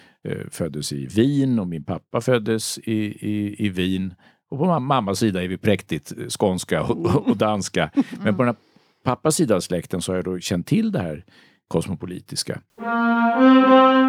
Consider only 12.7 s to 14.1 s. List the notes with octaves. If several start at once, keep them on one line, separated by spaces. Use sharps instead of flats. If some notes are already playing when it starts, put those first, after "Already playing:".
A#3
C4
C4